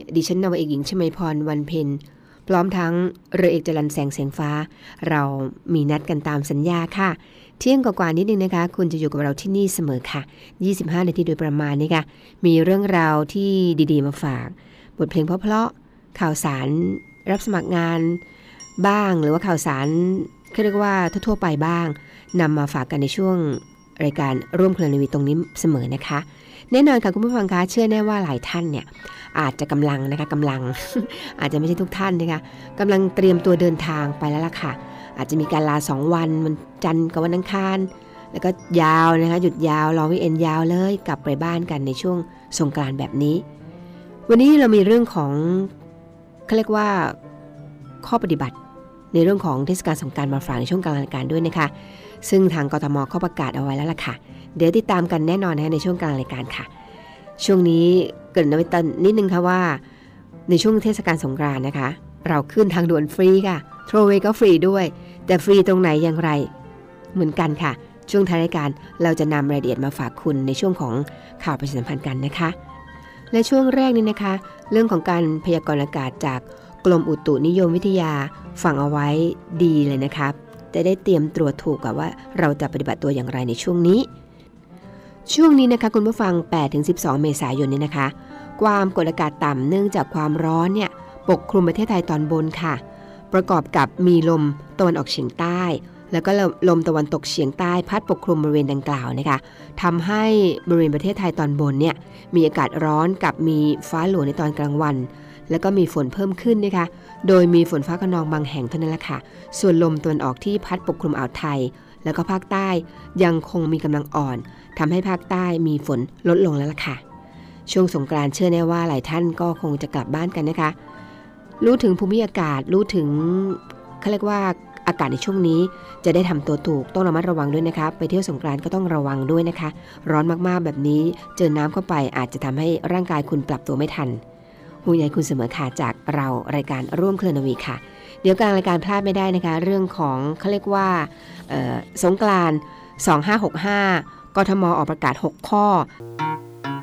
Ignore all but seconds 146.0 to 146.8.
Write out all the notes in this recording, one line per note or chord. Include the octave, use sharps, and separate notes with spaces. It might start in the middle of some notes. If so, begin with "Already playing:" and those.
Already playing: A#2
D#3
C#3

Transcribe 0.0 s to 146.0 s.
ดิฉันนาวเอกหญิงชมัยพรวันเพ็ญพร้อมทั้งเรือเอกจรันแสงเสียงฟ้าเรามีนัดกันตามสัญญาค่ะเที่ยงกว่านิดนึงนะคะ คุณจะอยู่กับเราที่นี่เสมอค่ะ 25 นาทีโดยประมาณนี้ค่ะ มีเรื่องราวที่ดี ๆ มาฝากบทเพลงเพราะๆข่าวสารรับสมัครงานบ้างหรือว่าข่าวสารเขาเรียกว่าทั่วไปบ้างนำมาฝากกันในช่วงรายการร่วมเคลนวีตรงนี้เสมอนะคะแน่นอนค่ะคุณผู้ฟังคะเชื่อแน่ว่าหลายท่านเนี่ยอาจจะกำลังนะคะกำลังอาจจะไม่ใช่ทุกท่านนะคะกำลังเตรียมตัวเดินทางไปแล้วล่ะค่ะ อาจจะมีการลา 2 วันวัน จันทร์กับวันอังคารแล้วก็ยาวนะคะหยุดยาวรอวิเอนยาวเลยกลับไปบ้านกันในช่วงสงกรานต์แบบนี้วันนี้เรามีเรื่องของเขาเรียกว่าข้อปฏิบัติในเรื่องของเทศกาลสงการมาฝากในช่วงกลางรายการด้วยนะคะซึ่งทางกทมเขาประกาศเอาไว้แล้วล่ะค่ะเดี๋ยวติดตามกันแน่นอนนะในช่วงกลางรายการค่ะช่วงนี้เกรินว้ตอนนิดนึงค่ะว่าในช่วงเทศกาลสงกรานนะคะเราขึ้นทางด่วนฟรีค่ะโทรเวก็ฟรีด้วยแต่ฟรีตรงไหนอย่างไรเหมือนกันค่ะช่วงท้ายรายการเราจะนำรายละเอียดมาฝากคุณในช่วงของข่าวประชาสัมพันธ์กันนะคะและช่วงแรกนี้นะคะเรื่องของการพยากรณ์อากาศจากกรมอุตุนิยมวิทยาฟังเอาไว้ดีเลยนะคะจะได้เตรียมตรวจถูกกับว่าเราจะปฏิบัติตัวอย่างไรในช่วงนี้ช่วงนี้นะคะคุณผู้ฟัง 8-12 เมษายนนี้นะคะ ความกดอากาศต่ำเนื่องจากความร้อนเนี่ยปกคลุมประเทศไทยตอนบนค่ะประกอบกับมีลมตะวันออกเฉียงใต้แล้วก็ลมตะวันตกเฉียงใต้พัดปกคลุมบริเวณดังกล่าวนะคะทำให้บริเวณประเทศไทยตอนบนเนี่ยมีอากาศร้อนกับมีฟ้าหลวในตอนกลางวันแล้วก็มีฝนเพิ่มขึ้นนะคะโดยมีฝนฟ้าขนองบางแห่งเท่านั้นแหละค่ะส่วนลมตะวันออกที่พัดปกคลุมอ่าวไทยแล้วก็ภาคใต้ยังคงมีกำลังอ่อนทำให้ภาคใต้มีฝนลดลงแล้วล่ะค่ะช่วงสงกรานต์เชื่อแน่ว่าหลายท่านก็คงจะกลับบ้านกันนะคะรู้ถึงภูมิอากาศรู้ถึงเขาเรียกว่าอากาศในช่วงนี้จะได้ทำตัวถูกต้องระมัดระวังด้วยนะคะ ไปเที่ยวสงกรานต์ก็ต้องระวังด้วยนะคะร้อนมากๆแบบนี้เจอน้ำเข้าไปอาจจะทำให้ร่างกายคุณปรับตัวไม่ทันห่วงใยคุณเสมอค่ะจากเรารายการร่วมเคลื่อนวีค่ะเดี๋ยวกลางรายการพลาดไม่ได้นะคะ เรื่องของเขาเรียกว่าสงกรานต์ 2565 กทมออกประกาศ 6 ข้อ